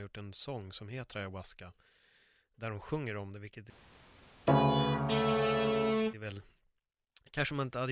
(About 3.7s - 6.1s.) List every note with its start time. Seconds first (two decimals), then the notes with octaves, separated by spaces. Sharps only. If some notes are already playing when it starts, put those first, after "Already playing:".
4.48 D2 C#3 C#4 B4
5.10 A3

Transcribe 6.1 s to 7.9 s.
är väl kanske man inte hade